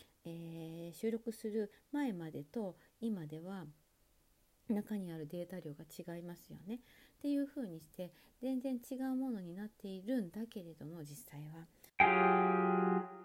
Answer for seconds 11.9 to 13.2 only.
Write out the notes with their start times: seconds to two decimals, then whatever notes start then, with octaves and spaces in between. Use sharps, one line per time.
12.00 F#3 F4 G4 G#4 G5